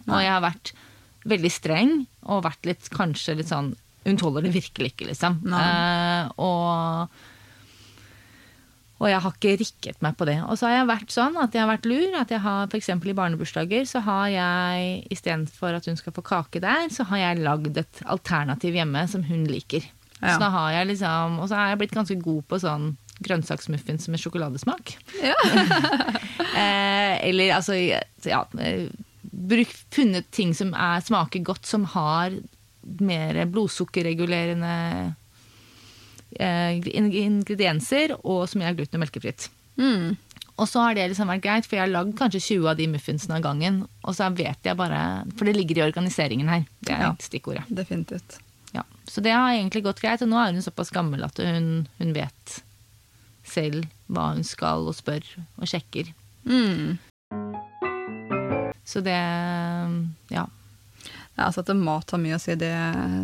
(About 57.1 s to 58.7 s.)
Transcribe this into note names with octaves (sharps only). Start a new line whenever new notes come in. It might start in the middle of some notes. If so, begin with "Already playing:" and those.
G#2
G#5
F#4 C6 D6 B6 E7
A2
C3 G3 D5 E6 C7 D#7
A1 C#4 A4 C5 F#5 D7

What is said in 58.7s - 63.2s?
Så det Ja. Ja, altså at mat har mye å si, det